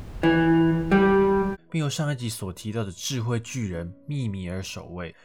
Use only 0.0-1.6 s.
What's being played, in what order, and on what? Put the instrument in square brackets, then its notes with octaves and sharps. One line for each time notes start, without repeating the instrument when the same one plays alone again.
[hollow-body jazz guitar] E3
G3